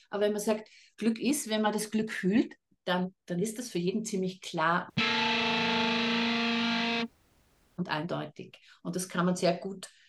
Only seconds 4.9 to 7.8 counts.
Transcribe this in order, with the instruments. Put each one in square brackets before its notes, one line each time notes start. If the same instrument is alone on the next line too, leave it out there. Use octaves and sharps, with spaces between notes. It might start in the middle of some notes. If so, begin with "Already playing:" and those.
[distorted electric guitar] A#3 A4